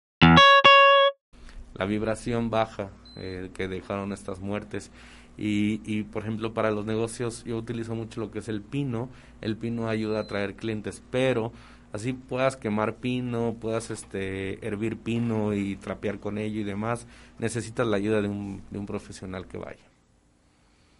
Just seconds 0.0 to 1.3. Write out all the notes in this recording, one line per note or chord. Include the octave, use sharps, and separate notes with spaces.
E2
C#5
C#5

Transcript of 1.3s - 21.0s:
la vibración baja eh, que dejaron estas muertes. Y, y, por ejemplo, para los negocios yo utilizo mucho lo que es el pino. El pino ayuda a traer clientes, pero así puedas quemar pino, puedas este, hervir pino y trapear con ello y demás, necesitas la ayuda de un, de un profesional que vaya.